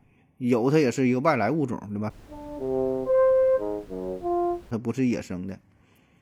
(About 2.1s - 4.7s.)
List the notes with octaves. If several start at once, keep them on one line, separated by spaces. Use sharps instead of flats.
D4
C3
C5
G#2
F#2
F4